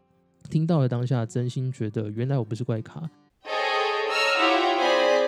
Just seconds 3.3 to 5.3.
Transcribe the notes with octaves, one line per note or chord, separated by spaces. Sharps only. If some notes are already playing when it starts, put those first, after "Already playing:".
G#4 A4 C5 C#5 D#5 G5
C#5 D#5 A#5 E6 F6
E4 F4 G4 C#5 F#5 G5
C4 G#4 C5 D5 B5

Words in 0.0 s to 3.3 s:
听到了当下，真心觉得原来我不是怪咖，